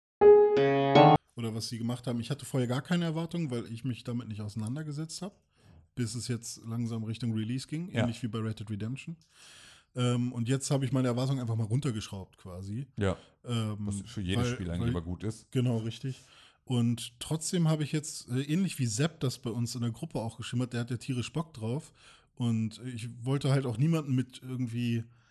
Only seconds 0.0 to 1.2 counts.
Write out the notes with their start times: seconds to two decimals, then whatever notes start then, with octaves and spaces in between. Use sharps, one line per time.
0.21 G#4
0.57 C#3
0.95 D3 D#3 C#6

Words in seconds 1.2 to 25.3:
oder was sie gemacht haben, ich hatte vorher gar keine Erwartung, weil ich mich damit nicht auseinandergesetzt habe, bis es jetzt langsam Richtung Release ging, Ja. ähnlich wie bei Red Dead Redemption. Ähm, und jetzt habe ich meine Erwartung einfach mal runtergeschraubt quasi. Ja. Ähm, Was für jedes weil- Spiel eigentlich weil- immer gut ist. Genau, richtig. Und trotzdem habe ich jetzt, äh, ähnlich wie Sepp das bei uns in der Gruppe auch geschimmert, der hat ja tierisch Bock drauf. Und ich wollte halt auch niemanden mit irgendwie